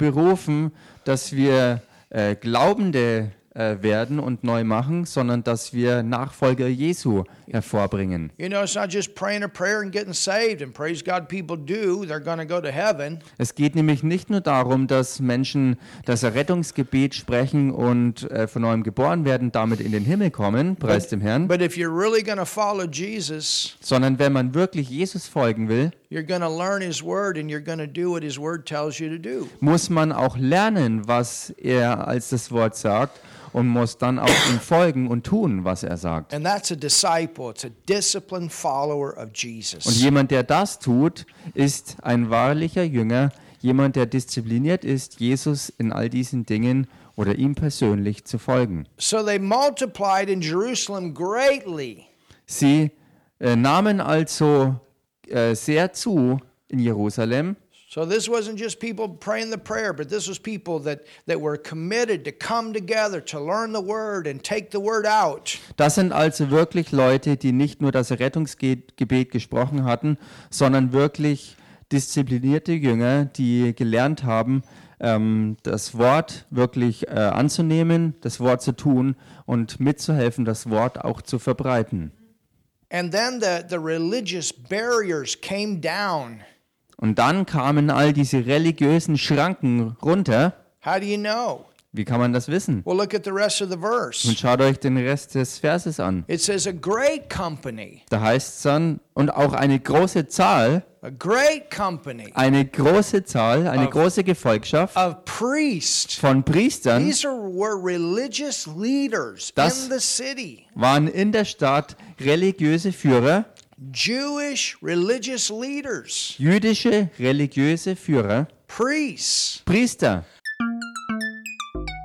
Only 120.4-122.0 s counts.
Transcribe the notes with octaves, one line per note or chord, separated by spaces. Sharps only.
A6
A#3
F6
E6
A3
A6
D#7
D6
G#1
F#5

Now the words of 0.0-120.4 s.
berufen, dass wir äh, Glaubende äh, werden und neu machen, sondern dass wir Nachfolger Jesu hervorbringen. You know, it's not just praying a prayer and getting saved, and praise God, people do. They're going to go to heaven. Es geht nämlich nicht nur darum, dass Menschen das Errettungsgebet sprechen und äh, von neuem geboren werden, damit in den Himmel kommen, preis dem Herrn, But if you're really to follow Jesus, sondern wenn man wirklich Jesus folgen will, you're going to learn His Word and you're going to do what His Word tells you to do. muss man auch lernen, was er als das Wort sagt und muss dann auch ihm folgen und tun, was er sagt. And that's a disciple, it's a disciplined follower of Und Jesus. jemand, der das tut, ist ein wahrlicher Jünger, jemand, der diszipliniert ist, Jesus in all diesen Dingen oder ihm persönlich zu folgen. So they multiplied in Jerusalem greatly. Sie äh, nahmen also äh, sehr zu in Jerusalem. So this wasn't just people praying the prayer, but this was people that, that were committed to come together to learn the word and take the word out. Das sind also wirklich Leute, die nicht nur das Rettungsgebet gesprochen hatten, sondern wirklich disziplinierte Jünger, die gelernt haben, ähm, das Wort wirklich äh, anzunehmen, das Wort zu tun und mitzuhelfen, das Wort auch zu verbreiten. And then the, the religious barriers came down. Und dann kamen all diese religiösen Schranken runter. How do you know? Wie kann man das wissen? Well, look at the rest of the Und verse. schaut euch den Rest des Verses an. It says, a great company, Da heißt es dann, und auch eine große Zahl, a great company eine große Zahl, eine Of- große Gefolgschaft of priests. von Priestern These were religious leaders Das- in the city. waren in der Stadt religiöse Führer, Jewish religious leaders, jüdische religiöse Führer, priests. Priester.